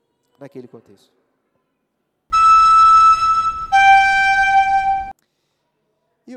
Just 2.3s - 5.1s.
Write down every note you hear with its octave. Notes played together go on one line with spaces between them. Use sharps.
E6
G5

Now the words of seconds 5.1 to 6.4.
E